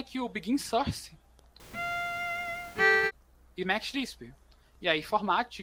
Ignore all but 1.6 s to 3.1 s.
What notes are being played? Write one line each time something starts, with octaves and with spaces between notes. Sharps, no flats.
F5
G4 A4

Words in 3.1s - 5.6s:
e Max Lisp. E aí Format,